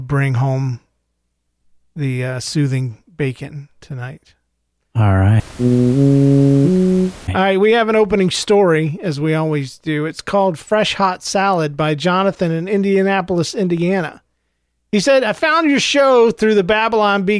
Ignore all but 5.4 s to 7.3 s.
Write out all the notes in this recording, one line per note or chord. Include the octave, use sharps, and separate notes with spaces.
B2
C#3
F#3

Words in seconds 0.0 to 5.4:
bring home the uh, soothing bacon tonight. All right.